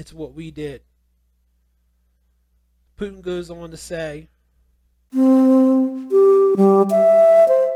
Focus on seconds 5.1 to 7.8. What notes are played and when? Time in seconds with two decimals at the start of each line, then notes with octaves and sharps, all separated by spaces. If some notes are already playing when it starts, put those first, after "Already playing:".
5.14 C4
6.12 G4
6.57 G3
6.91 E5
7.48 C5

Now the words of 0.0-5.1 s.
It's what we did. Putin goes on to say,